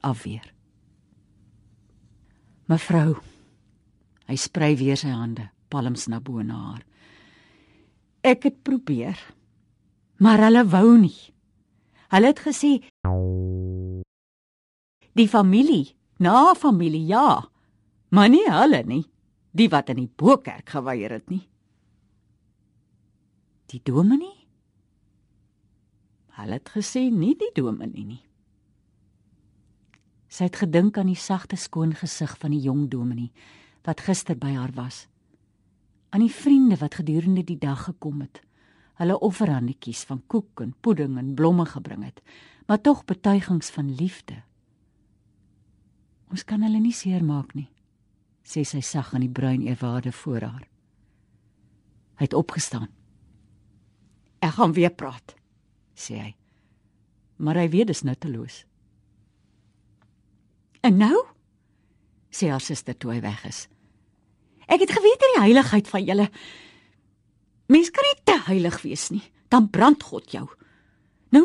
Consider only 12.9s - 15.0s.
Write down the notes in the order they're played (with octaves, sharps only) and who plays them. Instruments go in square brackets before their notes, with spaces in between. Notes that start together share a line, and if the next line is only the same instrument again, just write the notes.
[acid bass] F#2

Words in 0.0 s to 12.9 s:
afweer. Mevrou, hy sprei weer sy hande, palms na bo na haar. Ek het probeer. Maar hulle wou nie. Hulle het gesê